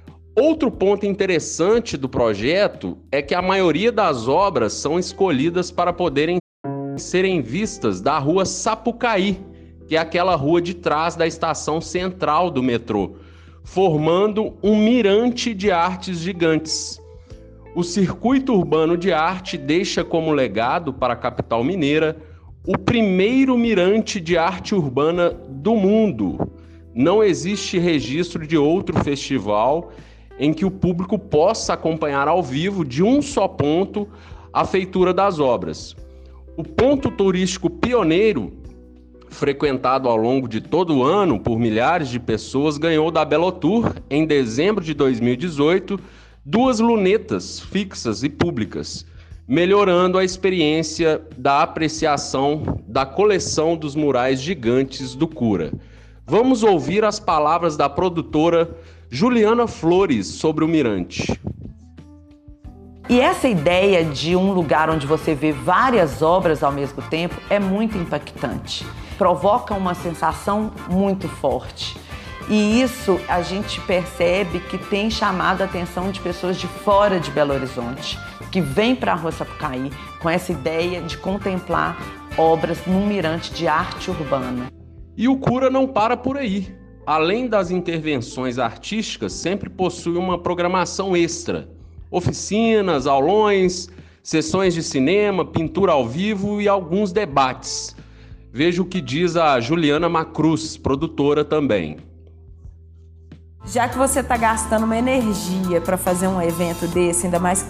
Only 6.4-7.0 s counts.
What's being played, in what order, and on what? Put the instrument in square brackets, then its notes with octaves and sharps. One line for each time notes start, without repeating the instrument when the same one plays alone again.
[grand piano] C#3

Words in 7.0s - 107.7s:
serem vistas da Rua Sapucaí, que é aquela rua de trás da estação central do metrô formando um mirante de artes gigantes. O circuito urbano de arte deixa como legado para a capital mineira o primeiro mirante de arte urbana do mundo. Não existe registro de outro festival em que o público possa acompanhar ao vivo de um só ponto a feitura das obras. O ponto turístico pioneiro frequentado ao longo de todo o ano por milhares de pessoas, ganhou da Belotour, em dezembro de 2018, duas lunetas fixas e públicas, melhorando a experiência da apreciação da coleção dos murais gigantes do Cura. Vamos ouvir as palavras da produtora Juliana Flores sobre o Mirante. E essa ideia de um lugar onde você vê várias obras ao mesmo tempo é muito impactante. Provoca uma sensação muito forte. E isso a gente percebe que tem chamado a atenção de pessoas de fora de Belo Horizonte, que vêm para a Rua Sapucaí com essa ideia de contemplar obras num mirante de arte urbana. E o Cura não para por aí. Além das intervenções artísticas, sempre possui uma programação extra oficinas, aulões, sessões de cinema, pintura ao vivo e alguns debates. Veja o que diz a Juliana Macruz, produtora também. Já que você está gastando uma energia para fazer um evento desse, ainda mais que